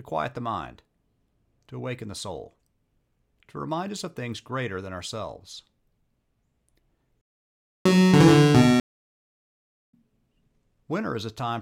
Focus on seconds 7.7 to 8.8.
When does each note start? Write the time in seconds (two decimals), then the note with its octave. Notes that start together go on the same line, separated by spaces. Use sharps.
7.85 F#3
8.13 D3
8.20 E3
8.27 D3
8.55 B2